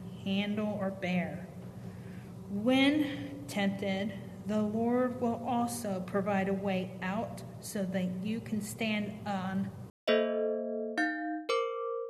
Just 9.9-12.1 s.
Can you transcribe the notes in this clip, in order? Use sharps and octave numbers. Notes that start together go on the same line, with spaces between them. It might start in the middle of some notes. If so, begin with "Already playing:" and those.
A#3 A4 C5 D#5 E5
D#4 F5 G6
A#4 C5 D6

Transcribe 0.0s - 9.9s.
handle, or bear. When tempted, the Lord will also provide a way out so that you can stand on